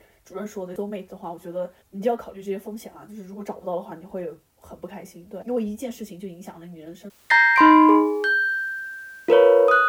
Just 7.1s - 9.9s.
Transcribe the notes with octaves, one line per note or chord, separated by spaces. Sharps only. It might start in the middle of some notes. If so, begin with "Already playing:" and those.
A#5 G6 A6 A#6 C7
D#4 B5 C6 D7
G#4
G6
F4 A#4 B4 C#5
D#6 F#6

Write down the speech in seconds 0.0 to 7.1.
主任说的 soul mate 的话，我觉得你就要考虑这些风险啊。就是如果找不到的话，你会很不开心。对，因为一件事情就影响了你人生。